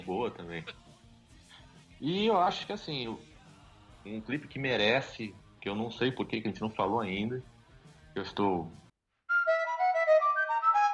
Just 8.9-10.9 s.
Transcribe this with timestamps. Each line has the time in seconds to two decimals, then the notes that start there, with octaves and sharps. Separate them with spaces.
9.29 F6
9.46 E5
9.66 B5
9.79 F#5
9.94 E5
10.06 D#5
10.20 D6
10.36 G6
10.48 A#5
10.62 E6
10.73 G#5